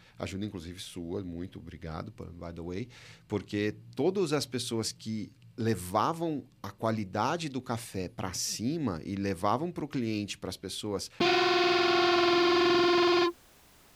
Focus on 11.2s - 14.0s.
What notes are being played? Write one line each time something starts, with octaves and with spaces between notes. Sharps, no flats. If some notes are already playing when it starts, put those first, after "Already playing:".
F4 F#4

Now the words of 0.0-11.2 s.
Ajuda inclusive sua, muito obrigado, by the way, porque todas as pessoas que levavam a qualidade do café para cima e levavam para o cliente, para as pessoas,